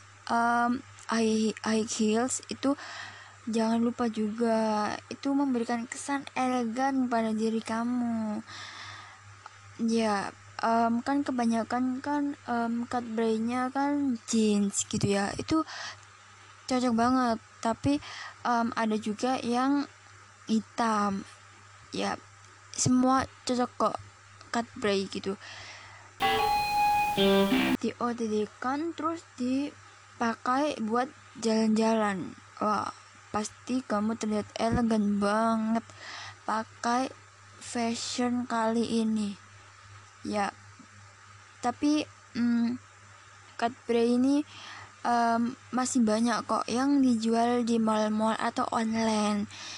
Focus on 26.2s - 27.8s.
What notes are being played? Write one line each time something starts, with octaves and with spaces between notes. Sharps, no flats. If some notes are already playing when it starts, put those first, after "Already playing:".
A4 G5
G#5
G3
C4 E4